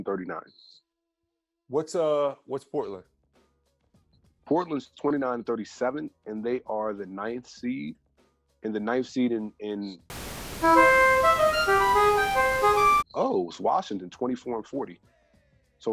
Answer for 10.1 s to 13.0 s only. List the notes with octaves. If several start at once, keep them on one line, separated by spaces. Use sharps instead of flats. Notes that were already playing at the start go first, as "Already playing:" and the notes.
E4
C5
E5
D#5
F6
G4
B5
G#4
G5
C5
G#4
D6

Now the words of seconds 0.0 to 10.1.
39. What's uh what's Portland? Portland's 29 and 37, and they are the ninth seed. And the ninth seed in in